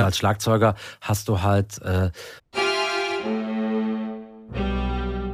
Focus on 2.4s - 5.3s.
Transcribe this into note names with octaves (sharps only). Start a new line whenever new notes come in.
F4 G4 E5 G#5 F6
A2 A3
B1 G3